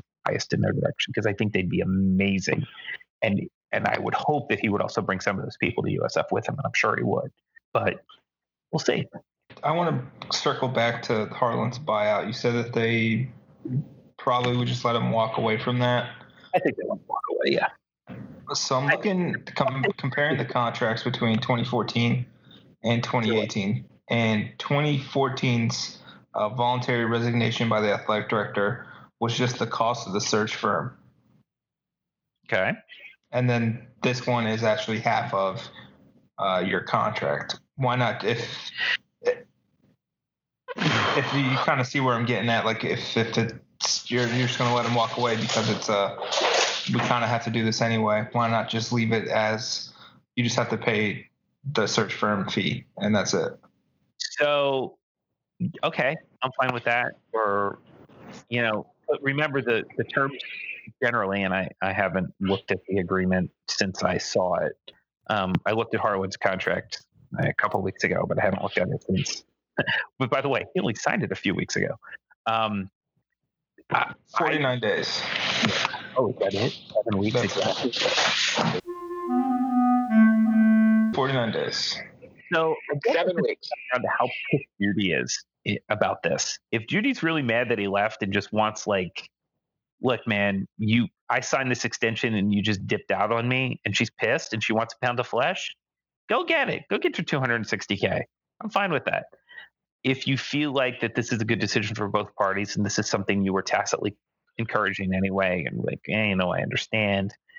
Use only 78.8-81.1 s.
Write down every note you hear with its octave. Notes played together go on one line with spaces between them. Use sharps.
F4
F4
B3
C4
B3
C4
B3
A3
A3
B3
A3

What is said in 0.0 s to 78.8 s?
biased in their direction because I think they'd be amazing. And and I would hope that he would also bring some of those people to USF with him, and I'm sure he would. But we'll see. I want to circle back to Harlan's buyout. You said that they probably would just let him walk away from that. I think they want to walk away. Yeah. So I'm looking com- comparing the contracts between 2014 and 2018, and 2014's uh, voluntary resignation by the athletic director was just the cost of the search firm. Okay. And then this one is actually half of uh, your contract. Why not? If if you kind of see where I'm getting at, like if if it's you're you're just gonna let him walk away because it's uh we kind of have to do this anyway. Why not just leave it as You just have to pay the search firm fee, and that's it. So, okay, I'm fine with that. Or, you know, but remember the the terms generally, and I I haven't looked at the agreement since I saw it. Um, I looked at Harwood's contract a couple weeks ago, but I haven't looked at it since. but by the way, he only signed it a few weeks ago. Um, I, 49 I, days. Oh, is that it? Seven weeks exactly.